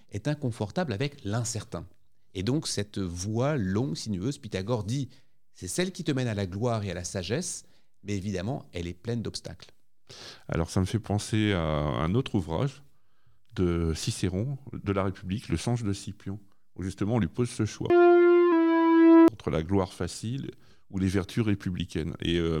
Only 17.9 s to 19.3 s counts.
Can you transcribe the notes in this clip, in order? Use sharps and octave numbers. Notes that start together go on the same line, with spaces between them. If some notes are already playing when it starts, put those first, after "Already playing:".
Already playing: F4
E4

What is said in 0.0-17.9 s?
est inconfortable avec l'incertain. Et donc cette voie longue, sinueuse, Pythagore dit, c'est celle qui te mène à la gloire et à la sagesse, mais évidemment, elle est pleine d'obstacles. Alors ça me fait penser à un autre ouvrage de Cicéron, de la République, Le Songe de Scipion, où justement on lui pose ce choix